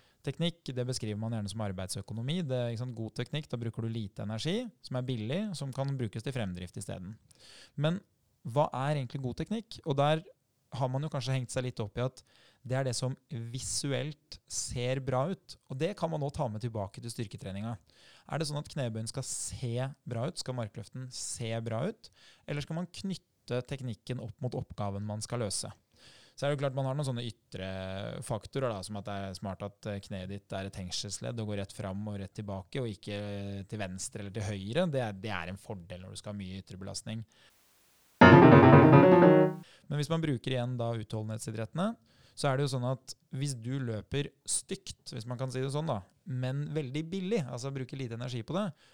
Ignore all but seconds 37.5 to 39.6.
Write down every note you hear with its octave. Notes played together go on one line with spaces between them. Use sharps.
F#2 A#2
C#3 F3
C3 D#3
A#2 C#3
A2 C3
A#2 C#3
C3 D#3
C#3 F3
F#3
F3
D#3 F#3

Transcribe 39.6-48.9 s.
Men hvis man bruker igjen da utholdenhetsidrettene, så er det jo sånn at hvis du løper stygt, hvis man kan si det sånn, da, men veldig billig, altså bruker lite energi på det,